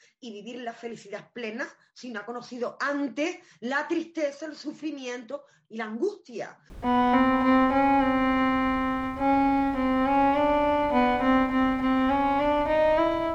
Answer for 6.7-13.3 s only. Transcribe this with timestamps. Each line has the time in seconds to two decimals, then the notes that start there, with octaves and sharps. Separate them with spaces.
6.84 B3
7.14 C4
7.44 C4
7.73 C#4
8.01 C4
9.19 C#4
9.76 C4
10.06 C#4
10.35 D4
10.93 B3
11.22 C4
11.52 C4
11.82 C4
12.10 C#4
12.39 D4
12.68 D#4
12.98 E4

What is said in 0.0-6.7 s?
y vivir la felicidad plena si no ha conocido antes la tristeza, el sufrimiento y la angustia.